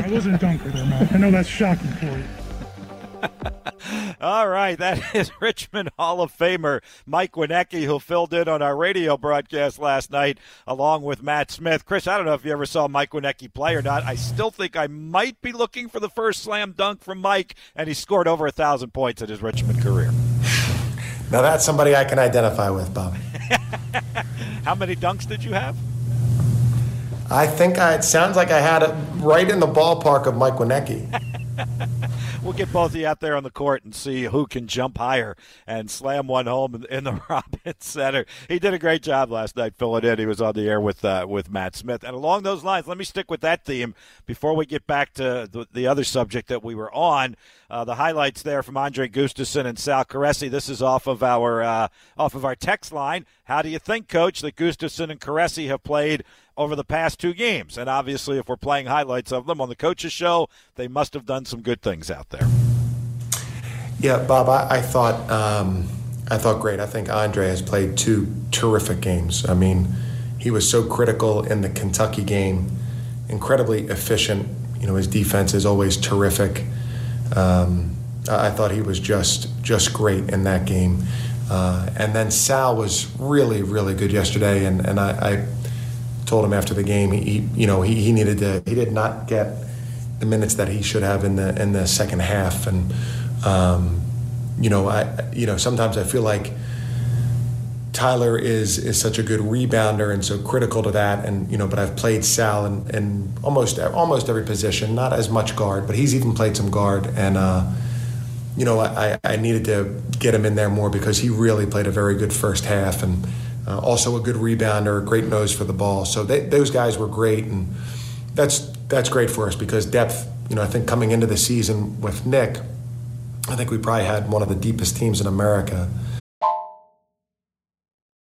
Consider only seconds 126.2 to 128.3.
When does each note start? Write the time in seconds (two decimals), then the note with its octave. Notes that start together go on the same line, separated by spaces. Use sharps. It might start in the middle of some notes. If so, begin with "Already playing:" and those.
126.41 D#5 F5 A5 B5 C6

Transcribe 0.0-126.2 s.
I wasn't dunker there, man. I know that's shocking for you. All right, that is Richmond Hall of Famer Mike Winiecki, who filled in on our radio broadcast last night along with Matt Smith. Chris, I don't know if you ever saw Mike Winiecki play or not. I still think I might be looking for the first slam dunk from Mike, and he scored over a thousand points in his Richmond career. Now that's somebody I can identify with, Bob. How many dunks did you have? I think I, it sounds like I had it right in the ballpark of Mike Winiecki. we'll get both of you out there on the court and see who can jump higher and slam one home in the Robin Center. He did a great job last night filling in. He was on the air with uh, with Matt Smith. And along those lines, let me stick with that theme before we get back to the, the other subject that we were on. Uh, the highlights there from Andre Gustavson and Sal Koureissi. This is off of our uh, off of our text line. How do you think, Coach, that Gustavson and Koureissi have played over the past two games? And obviously, if we're playing highlights of them on the coaches show, they must have done some good things out there. Yeah, Bob, I, I thought um, I thought great. I think Andre has played two terrific games. I mean, he was so critical in the Kentucky game, incredibly efficient. You know, his defense is always terrific. Um, I, I thought he was just just great in that game. Uh, and then Sal was really, really good yesterday, and, and I, I told him after the game, he, you know, he, he needed to, he did not get the minutes that he should have in the in the second half, and um, you know, I, you know, sometimes I feel like Tyler is is such a good rebounder and so critical to that, and you know, but I've played Sal in, in almost almost every position, not as much guard, but he's even played some guard, and uh, you know, I, I needed to get him in there more because he really played a very good first half and uh, also a good rebounder, great nose for the ball. So they, those guys were great, and that's that's great for us because depth. You know, I think coming into the season with Nick, I think we probably had one of the deepest teams in America.